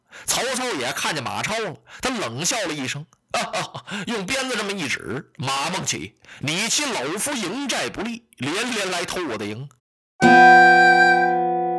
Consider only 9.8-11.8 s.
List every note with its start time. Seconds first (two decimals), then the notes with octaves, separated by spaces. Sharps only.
10.22 F3 B3 G5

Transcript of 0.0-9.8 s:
曹操也看见马超了，他冷笑了一声。用鞭子这么一指，马孟起，你欺老夫营寨不利，连连来偷我的营。